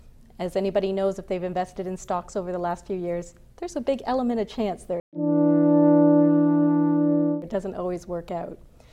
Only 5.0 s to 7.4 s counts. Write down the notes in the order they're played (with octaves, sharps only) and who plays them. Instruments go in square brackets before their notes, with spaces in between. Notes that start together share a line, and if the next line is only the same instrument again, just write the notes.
[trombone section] E3 D4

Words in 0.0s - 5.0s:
as anybody knows, if they've invested in stocks over the last few years, there's a big element of chance there.